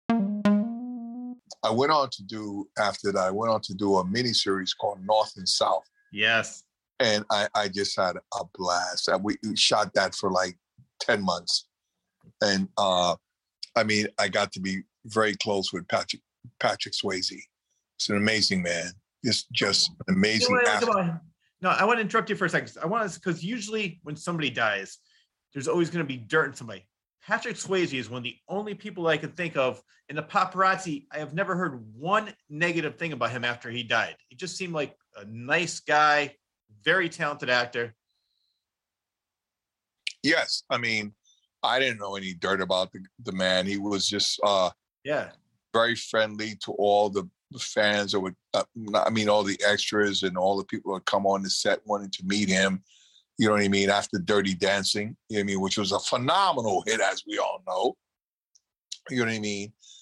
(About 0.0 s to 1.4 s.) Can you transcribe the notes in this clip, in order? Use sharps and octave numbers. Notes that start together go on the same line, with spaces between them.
A#3
G3
G#3
G#3
A#3
B3
A#3
B3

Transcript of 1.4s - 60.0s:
I went on to do after that. I went on to do a mini series called North and South, Yes. and I, I just had a blast. And we, we shot that for like ten months, and uh, I mean, I got to be very close with Patrick Patrick Swayze. He's an amazing man. Just just an amazing what I like actor. about him? No, I want to interrupt you for a second. I want to because usually when somebody dies, there's always going to be dirt in somebody. Patrick Swayze is one of the only people I can think of in the paparazzi. I have never heard one negative thing about him after he died. He just seemed like a nice guy, very talented actor. Yes, I mean, I didn't know any dirt about the, the man. He was just uh, Yeah, very friendly to all the fans that would, uh, I mean, all the extras and all the people that come on the set wanting to meet him. You know what I mean? After Dirty Dancing, you know what I mean, which was a phenomenal hit, as we all know. You know what I mean?